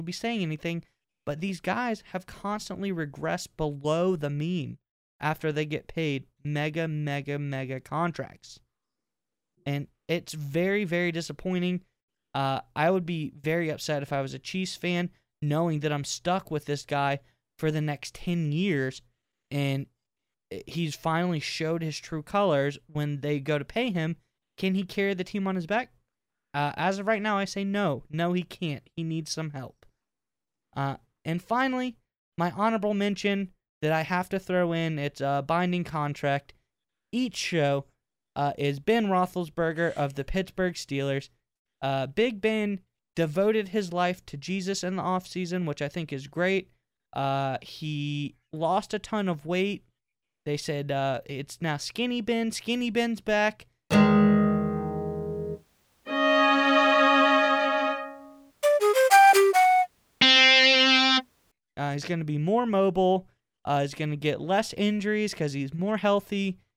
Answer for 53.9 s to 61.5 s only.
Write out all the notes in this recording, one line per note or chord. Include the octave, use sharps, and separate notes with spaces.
E2 D#3 G#3
C#4 D#5
D5
G#4
C5
G5
G4
F#5
C4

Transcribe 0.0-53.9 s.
would be saying anything. But these guys have constantly regressed below the mean after they get paid mega, mega, mega contracts. And it's very, very disappointing. Uh, I would be very upset if I was a Chiefs fan, knowing that I'm stuck with this guy for the next 10 years and he's finally showed his true colors when they go to pay him. Can he carry the team on his back? Uh, as of right now, I say no. No, he can't. He needs some help. Uh, and finally, my honorable mention that I have to throw in it's a binding contract. Each show uh, is Ben Roethlisberger of the Pittsburgh Steelers. Uh, Big Ben devoted his life to Jesus in the offseason, which I think is great. Uh, he lost a ton of weight. They said uh, it's now Skinny Ben. Skinny Ben's back.